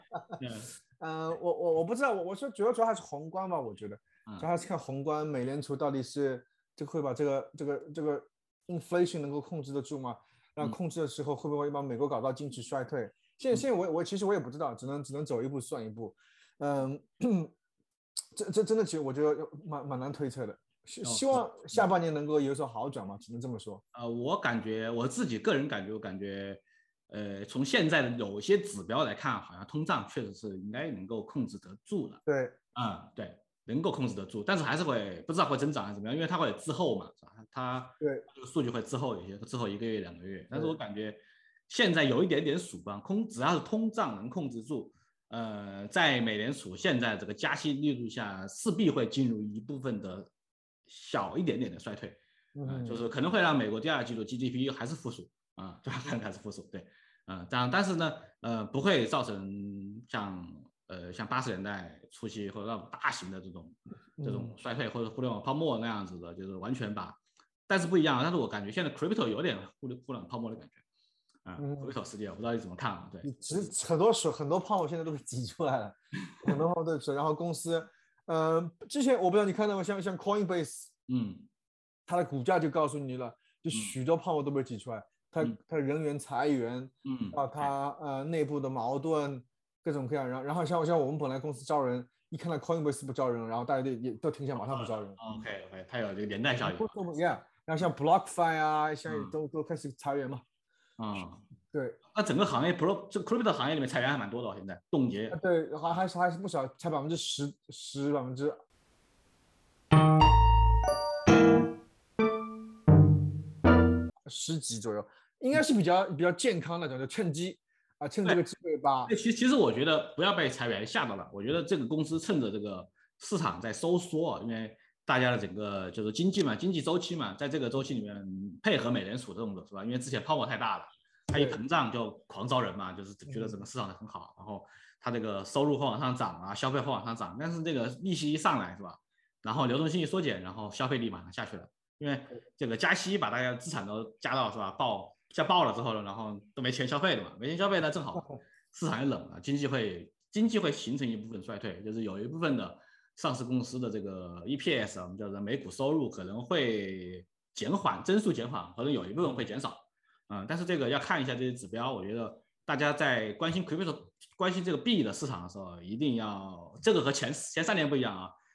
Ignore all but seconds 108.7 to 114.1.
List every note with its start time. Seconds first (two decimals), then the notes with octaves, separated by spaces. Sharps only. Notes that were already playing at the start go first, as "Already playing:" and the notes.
109.92 D#3 C#6
110.21 A1 A#5
110.84 D5 F#5
111.28 G#2 E3 A#3 E4
112.19 A3 D6
112.88 G2 D3 D#3
113.64 F2 B3 E4 A#4 D5 F6